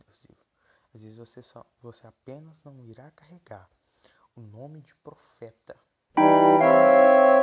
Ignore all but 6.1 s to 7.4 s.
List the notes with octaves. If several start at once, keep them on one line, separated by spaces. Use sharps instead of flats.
E3 G3 D#4 G5 B5
C4 C#5 E5 F5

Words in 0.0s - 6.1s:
Deus vivo. Às vezes você, só, você apenas não irá carregar o nome de profeta